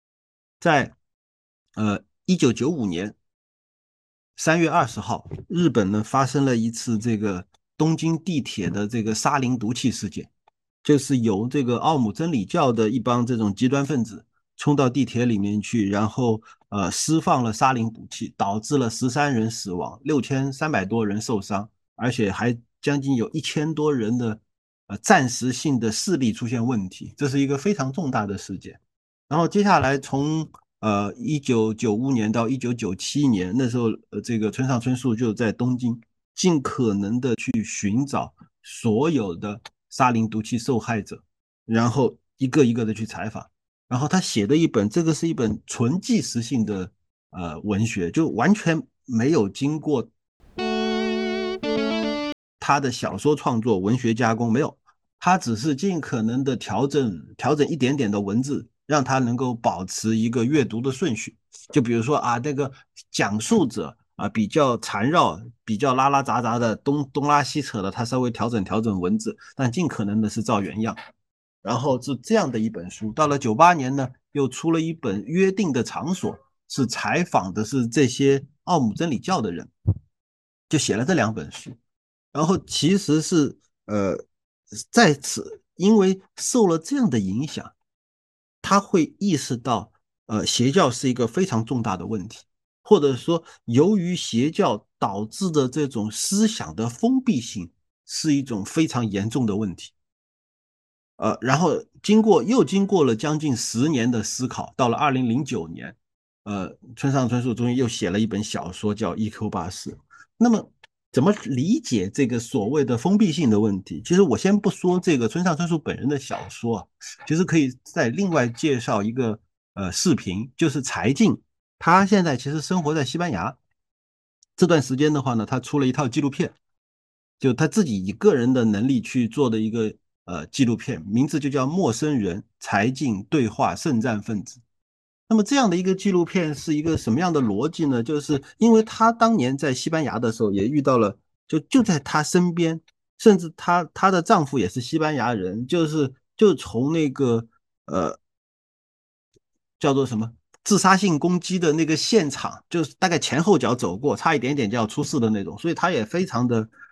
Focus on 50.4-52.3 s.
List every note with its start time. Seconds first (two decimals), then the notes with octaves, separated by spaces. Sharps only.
50.59 A3 F#4
51.63 A3 D4
51.77 C#4
51.91 E4
52.03 D4